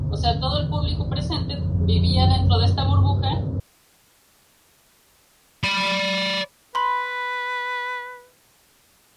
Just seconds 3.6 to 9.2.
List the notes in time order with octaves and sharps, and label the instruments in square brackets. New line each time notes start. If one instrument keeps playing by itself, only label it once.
[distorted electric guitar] D5 B5
[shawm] B4 [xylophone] B5 C6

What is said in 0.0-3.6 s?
O sea, todo el público presente vivía dentro de esta burbuja